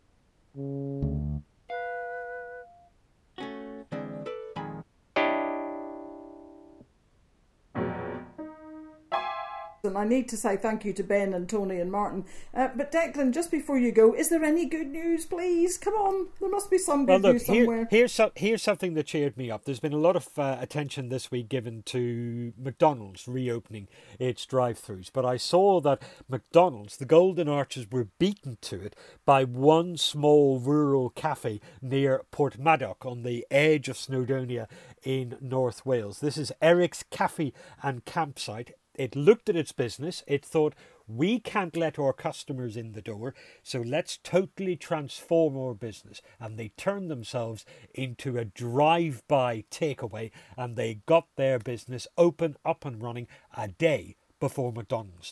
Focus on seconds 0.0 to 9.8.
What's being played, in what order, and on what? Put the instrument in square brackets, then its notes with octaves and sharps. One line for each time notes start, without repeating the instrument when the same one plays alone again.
[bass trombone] C#3
[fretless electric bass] D2
[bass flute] B4 [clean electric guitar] F5
[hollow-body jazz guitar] A3 C#4 F#4
D3 E3 G#3 C4 D4
A4 B4 D5
F2 A#2 D#3 G#3 G#5 B5
[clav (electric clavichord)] D4 E4 G4 C#5 D#5
[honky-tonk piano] A#1 F2 B2 F#3 G#3
D#4
E5 F5 G5 G#5 C6 D6